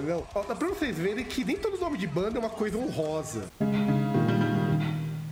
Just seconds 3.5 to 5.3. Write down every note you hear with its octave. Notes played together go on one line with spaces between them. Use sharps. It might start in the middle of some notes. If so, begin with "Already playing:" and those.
C#3 G#3
C#3 D#4
A#2 D#3
G3
G3 D#4
D#3
D#3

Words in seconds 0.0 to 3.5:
Não. Ó, dá pra vocês verem que nem todo nome de banda é uma coisa honrosa.